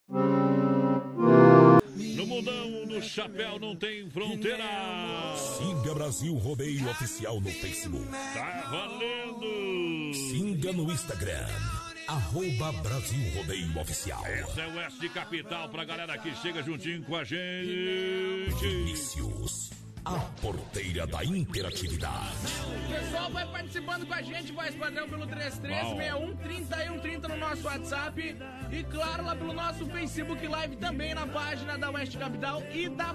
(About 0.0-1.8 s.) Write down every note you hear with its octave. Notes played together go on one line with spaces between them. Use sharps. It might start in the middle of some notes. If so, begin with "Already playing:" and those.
C#3 G3 C4
C3 E3 A#3 F4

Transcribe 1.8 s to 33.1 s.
No mundão do chapéu não tem fronteira. Siga Brasil Rodeio Oficial no Facebook. Tá valendo. Siga no Instagram. Arroba Brasil Rodeio Oficial. Essa é o Oeste Capital pra galera que chega juntinho com a gente. Vinícius. A porteira da interatividade. O pessoal vai participando com a gente, voz padrão, pelo 3361-3130 no nosso WhatsApp. E claro, lá pelo nosso Facebook Live, também na página da Oeste Capital e da